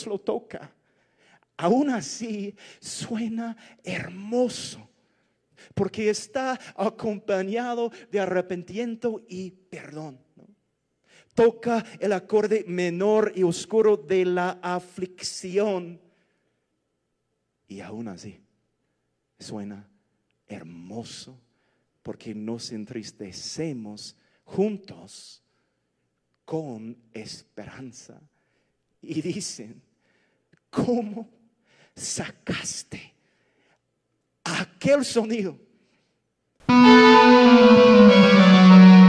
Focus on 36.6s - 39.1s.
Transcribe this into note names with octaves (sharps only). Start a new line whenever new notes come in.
B3
A4
B4
A#3
A3
A3
G#3
G3 C#5
G3
F#3 D5
F#3
A#4